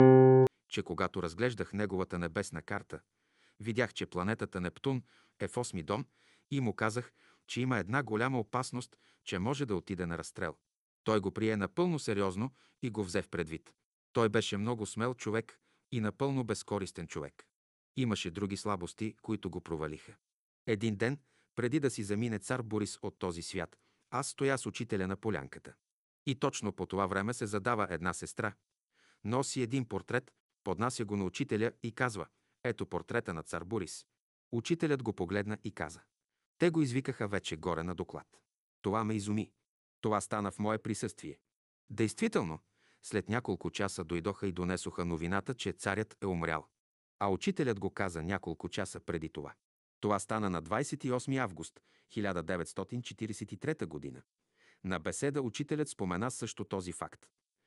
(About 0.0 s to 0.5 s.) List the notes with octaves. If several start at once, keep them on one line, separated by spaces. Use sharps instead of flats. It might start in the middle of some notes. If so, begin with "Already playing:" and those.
Already playing: C3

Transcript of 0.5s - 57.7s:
че когато разглеждах неговата небесна карта, видях, че планетата Нептун е в осми дом и му казах, че има една голяма опасност, че може да отиде на разстрел. Той го прие напълно сериозно и го взе в предвид. Той беше много смел човек и напълно безкористен човек. Имаше други слабости, които го провалиха. Един ден, преди да си замине цар Борис от този свят, аз стоя с учителя на полянката. И точно по това време се задава една сестра. Носи един портрет, поднася го на учителя и казва «Ето портрета на цар Борис». Учителят го погледна и каза «Те го извикаха вече горе на доклад». Това ме изуми. Това стана в мое присъствие. Действително, след няколко часа дойдоха и донесоха новината, че царят е умрял. А учителят го каза няколко часа преди това. Това стана на 28 август 1943 г. На беседа учителят спомена също този факт.